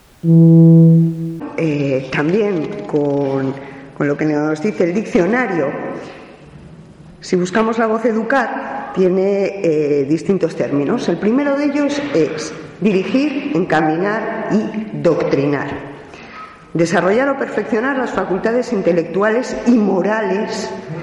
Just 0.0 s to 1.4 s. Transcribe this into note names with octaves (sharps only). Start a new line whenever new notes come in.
E3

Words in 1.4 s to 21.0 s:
eh, también con, lo que nos dice el diccionario, si buscamos la voz educar, tiene eh, distintos términos. El primero de ellos es dirigir, encaminar y doctrinar. Desarrollar o perfeccionar las facultades intelectuales y morales